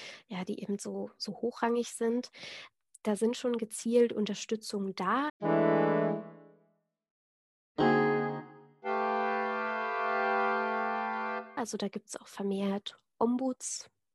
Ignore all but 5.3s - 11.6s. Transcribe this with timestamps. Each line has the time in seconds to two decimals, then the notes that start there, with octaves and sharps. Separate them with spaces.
5.43 E3 G#3 A3 D4 E4
7.79 D3 A#3 C4 D#4 F#4 G#4
8.85 A3 G4 B4 F5 G5 A5